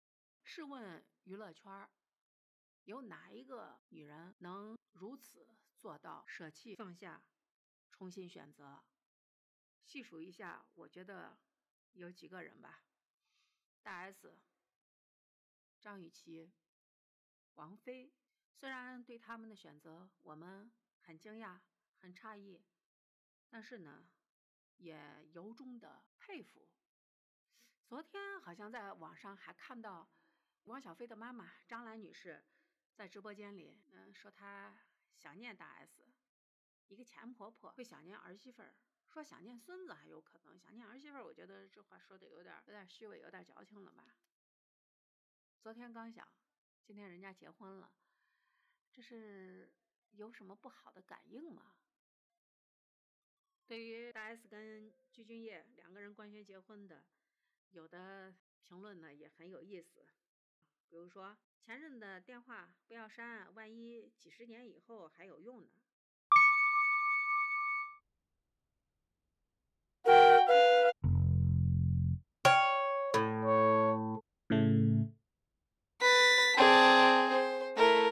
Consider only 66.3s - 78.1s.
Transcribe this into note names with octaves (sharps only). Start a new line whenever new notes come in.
D6 C#7
F#4 A#4 G5
B4 F5
F1
C#5 G5 F6
A2
C#5
A2 C#3 A3
B4 A6 B6
C4 G#4 D5 A5
C5
A3 E4 A#4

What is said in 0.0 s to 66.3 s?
试问娱乐圈有哪一个女人能如此做到舍弃放下，重新选择？细数一下，我觉得有几个人吧：大 S、张雨绮、王菲。虽然对他们的选择我们很惊讶、很诧异，但是呢，也由衷的佩服。昨天好像在网上还看到王小飞的妈妈张兰女士。在直播间里，嗯，说她 想念大 S，一个前婆婆会想念儿媳妇儿，说想念孙子还有可能，想念儿媳妇儿，我觉得这话说的有点有点虚伪，有点矫情了吧？昨天刚想，今天人家结婚了，这是有什么不好的感应吗？对于大 S 跟鞠俊晔两个人官宣结婚的，有的评论呢也很有意思，比如说。前任的电话不要删，万一几十年以后还有用呢？